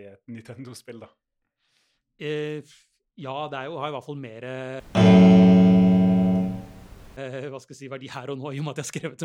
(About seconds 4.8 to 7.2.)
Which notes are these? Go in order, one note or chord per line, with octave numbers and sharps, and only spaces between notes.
F#2 A2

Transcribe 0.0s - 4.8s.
i et Nintendo-spill, da? Eh, ja, det er jo, har i hvert fall mer